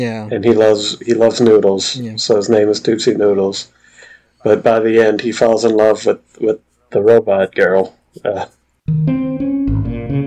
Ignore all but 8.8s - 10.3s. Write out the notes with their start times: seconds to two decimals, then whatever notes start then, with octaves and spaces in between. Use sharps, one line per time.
8.88 D#3
9.07 C4
9.40 C#4
9.67 G#1
9.85 A#2
10.10 C#3